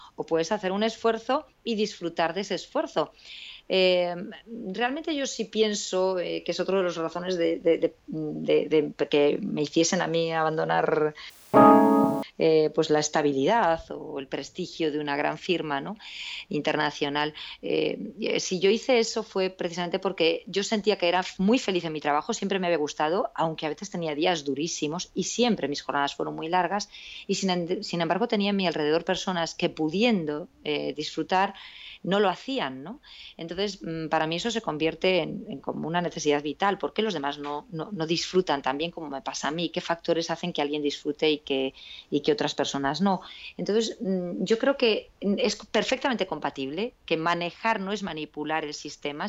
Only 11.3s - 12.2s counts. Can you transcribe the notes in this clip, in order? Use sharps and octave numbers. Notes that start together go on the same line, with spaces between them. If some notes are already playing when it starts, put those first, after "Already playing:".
G#3 A3 C#4 D#4 G#4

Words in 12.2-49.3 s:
eh, pues la estabilidad o el prestigio de una gran firma ¿no? internacional. si yo hice eso fue precisamente porque yo sentía que era muy feliz en mi trabajo, siempre me había gustado, aunque a veces tenía días durísimos y siempre mis jornadas fueron muy largas y sin, sin embargo tenía a mi alrededor personas que pudiendo disfrutar no lo hacían, ¿no? Entonces, mm, para mí eso se convierte en, como una necesidad vital. ¿Por qué los demás no, no, disfrutan tan bien como me pasa a mí? ¿Qué factores hacen que alguien disfrute y que, y que otras personas no? Entonces, mm, yo creo que es perfectamente compatible que manejar no es manipular el sistema,